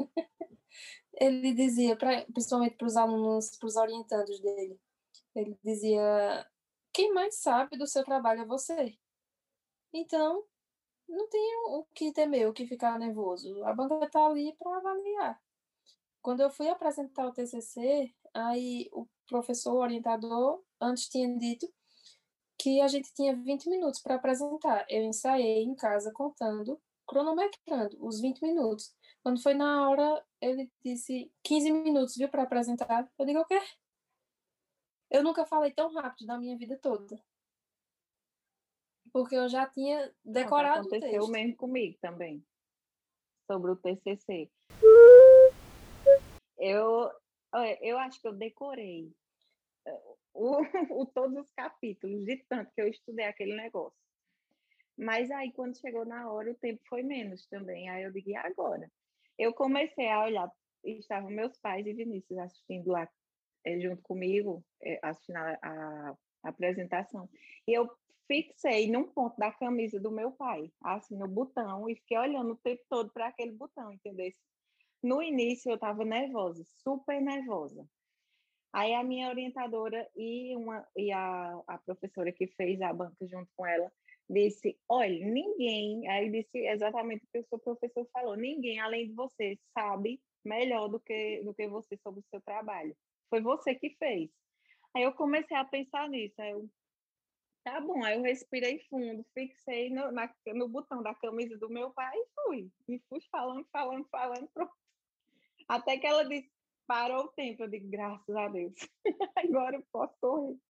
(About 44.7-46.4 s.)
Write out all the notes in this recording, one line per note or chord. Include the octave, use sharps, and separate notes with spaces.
A4
A#4
B4
C5
C#5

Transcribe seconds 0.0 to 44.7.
ele dizia, pra, principalmente para os alunos, para os orientandos dele, ele dizia quem mais sabe do seu trabalho é você. Então, não tem o que temer, o que ficar nervoso. A banca está ali para avaliar. Quando eu fui apresentar o TCC, aí o professor o orientador antes tinha dito que a gente tinha 20 minutos para apresentar. Eu ensaiei em casa contando, cronometrando os 20 minutos. Quando foi na hora, ele disse 15 minutos, viu, para apresentar. Eu digo, o quê? Eu nunca falei tão rápido na minha vida toda. Porque eu já tinha decorado aconteceu o mesmo comigo também. Sobre o TCC.